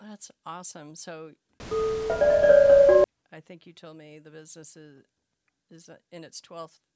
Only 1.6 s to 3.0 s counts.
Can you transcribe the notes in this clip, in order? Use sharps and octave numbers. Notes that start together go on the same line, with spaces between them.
A4
B4 E5
D5
D#5
D5
B4 C#5
C#5
F#4 D5